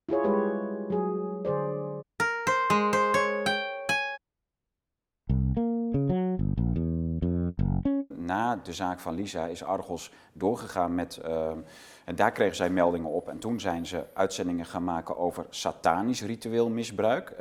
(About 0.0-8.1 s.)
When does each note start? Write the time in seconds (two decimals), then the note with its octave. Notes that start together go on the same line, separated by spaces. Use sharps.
0.09 E4 F4 G#4 C#5
0.24 G3 G#3 G4 B4 C#5
0.90 F#3 G#4
1.45 D3 G#4 C5 D5
2.20 A#4
2.47 C5
2.70 G#3
2.93 C5
3.14 C#5
3.46 G5
3.89 G#5
5.29 C2
5.57 A#3
5.94 C#3
6.10 F#3
6.39 G1
6.58 A#1
6.76 E2
7.22 F2
7.59 F#1
7.85 C#4